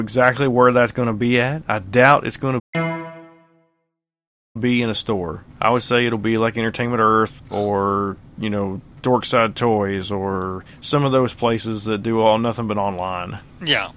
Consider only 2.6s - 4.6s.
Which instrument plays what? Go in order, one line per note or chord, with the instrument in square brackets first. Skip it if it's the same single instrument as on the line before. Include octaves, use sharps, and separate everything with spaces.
[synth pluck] E3 C7